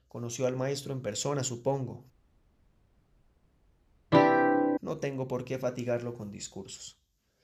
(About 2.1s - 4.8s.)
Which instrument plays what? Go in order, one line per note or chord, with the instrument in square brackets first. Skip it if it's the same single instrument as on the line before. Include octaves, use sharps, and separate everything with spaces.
[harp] C4 D4 B4 [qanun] E4 G4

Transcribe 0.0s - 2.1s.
Conoció al maestro en persona, supongo.